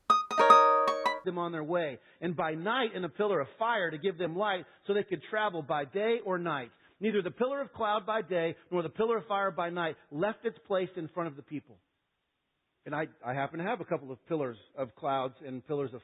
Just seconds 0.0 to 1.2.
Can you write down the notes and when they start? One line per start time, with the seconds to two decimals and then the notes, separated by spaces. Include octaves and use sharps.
0.10 D#6
0.31 D#6
0.38 D#4 A#4 C#5
0.50 D#6
0.87 C#6
1.06 B5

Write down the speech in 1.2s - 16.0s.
them on their way, and by night in a pillar of fire to give them light so they could travel by day or night. Neither the pillar of cloud by day nor the pillar of fire by night left its place in front of the people. And I, I happen to have a couple of pillars of clouds and pillars of